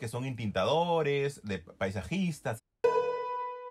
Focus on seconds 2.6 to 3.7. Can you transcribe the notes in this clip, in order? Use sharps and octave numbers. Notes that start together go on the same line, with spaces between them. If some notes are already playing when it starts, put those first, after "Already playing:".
B4